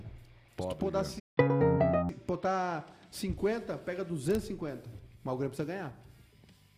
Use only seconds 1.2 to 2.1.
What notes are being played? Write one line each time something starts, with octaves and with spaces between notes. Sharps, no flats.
C#3 B4
B4
F2 A#4
F2 E5
D#5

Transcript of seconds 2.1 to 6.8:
botar 50, pega 250. Mas o Grêmio precisa ganhar.